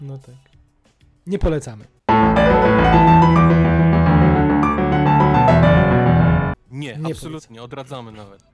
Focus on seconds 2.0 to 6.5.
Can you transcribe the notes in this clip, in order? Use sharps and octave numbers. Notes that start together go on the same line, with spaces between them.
A2 A4
A1
A1 D5
B4
F#3 A4
A2 B4
A1
F#5
E3 A5
E2 A5
E3 B5
E2 D6
E3
E2
E3
E2
D2
F#3
D3
D2
D2 D6
F#3
D3 F#5
D2 A5
F#3 B5
B2 A5
E2 E5
F#1 D5
F#3
B2
E2
F#1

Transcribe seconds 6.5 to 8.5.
Nie, Nie absolutnie, odradzamy nawet.